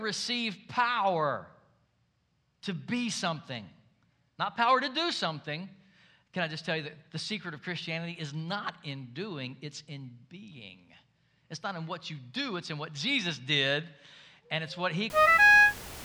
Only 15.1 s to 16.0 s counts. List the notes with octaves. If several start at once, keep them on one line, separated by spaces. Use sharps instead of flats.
D#5
E5
G#5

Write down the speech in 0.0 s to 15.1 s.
receive power to be something, not power to do something. Can I just tell you that the secret of Christianity is not in doing, it's in being. It's not in what you do, it's in what Jesus did and it's what he